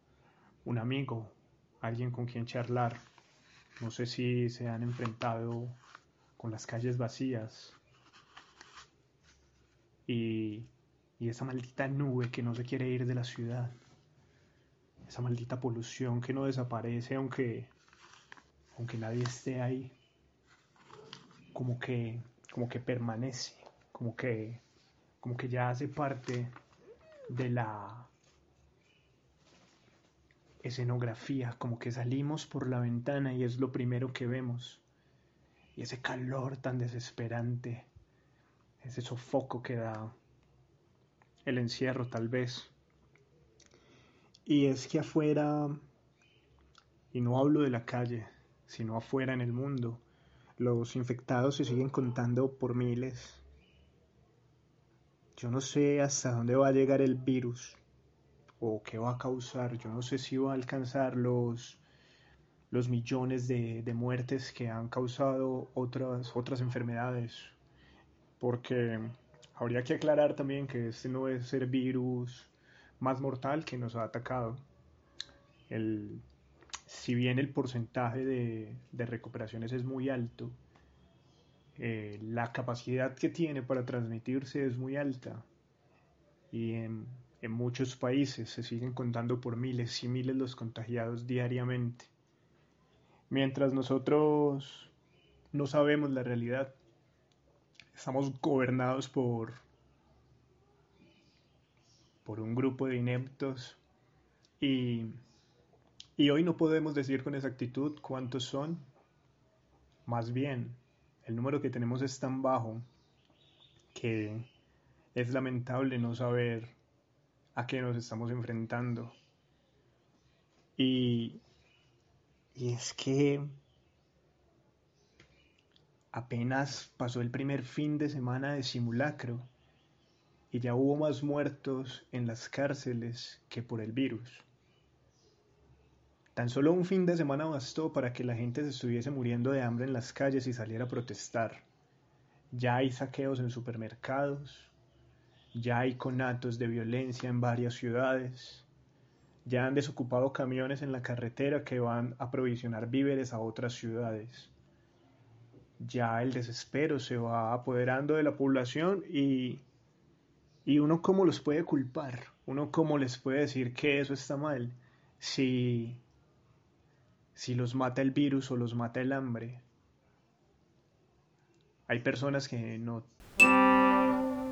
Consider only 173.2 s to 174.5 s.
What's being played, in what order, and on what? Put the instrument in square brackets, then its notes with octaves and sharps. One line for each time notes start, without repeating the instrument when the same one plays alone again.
[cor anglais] G3 [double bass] C4 D4 [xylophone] E7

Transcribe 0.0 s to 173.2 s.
un amigo, alguien con quien charlar. No sé si se han enfrentado con las calles vacías y, y esa maldita nube que no se quiere ir de la ciudad esa maldita polución que no desaparece aunque, aunque nadie esté ahí, como que, como que permanece, como que, como que ya hace parte de la escenografía, como que salimos por la ventana y es lo primero que vemos. Y ese calor tan desesperante, ese sofoco que da el encierro tal vez. Y es que afuera, y no hablo de la calle, sino afuera en el mundo, los infectados se siguen contando por miles. Yo no sé hasta dónde va a llegar el virus o qué va a causar. Yo no sé si va a alcanzar los, los millones de, de muertes que han causado otras, otras enfermedades. Porque habría que aclarar también que este no es el virus más mortal que nos ha atacado. El, si bien el porcentaje de, recuperaciones es muy alto, eh, la capacidad que tiene para transmitirse es muy alta. Y en, en muchos países se siguen contando por miles y miles los contagiados diariamente. Mientras nosotros no sabemos la realidad, estamos gobernados por por un grupo de ineptos y, y hoy no podemos decir con exactitud cuántos son. Más bien, el número que tenemos es tan bajo que es lamentable no saber a qué nos estamos enfrentando. Y, y es que apenas pasó el primer fin de semana de simulacro y ya hubo más muertos en las cárceles que por el virus. Tan solo un fin de semana bastó para que la gente se estuviese muriendo de hambre en las calles y saliera a protestar. Ya hay saqueos en supermercados, ya hay conatos de violencia en varias ciudades, ya han desocupado camiones en la carretera que van a provisionar víveres a otras ciudades. Ya el desespero se va apoderando de la población y y uno cómo los puede culpar, uno cómo les puede decir que eso está mal, si, si los mata el virus o los mata el hambre. Hay personas que no